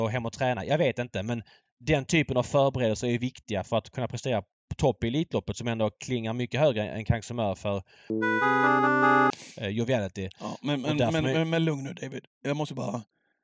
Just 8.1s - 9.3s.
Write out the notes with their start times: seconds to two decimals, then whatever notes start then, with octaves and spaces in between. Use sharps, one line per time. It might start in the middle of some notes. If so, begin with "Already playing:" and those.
Already playing: A2
8.22 B4
8.41 C3 G#4
8.62 D4
8.82 D4
9.02 G#4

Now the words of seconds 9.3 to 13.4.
eh, Joviality. Ja, men, men, men, är- men, men lugn nu David. Jag måste bara...